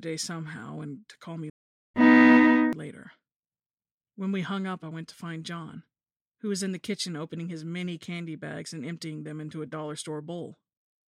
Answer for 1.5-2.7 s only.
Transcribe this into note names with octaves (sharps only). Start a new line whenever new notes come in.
B3 D#4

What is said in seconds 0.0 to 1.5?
day somehow, and to call me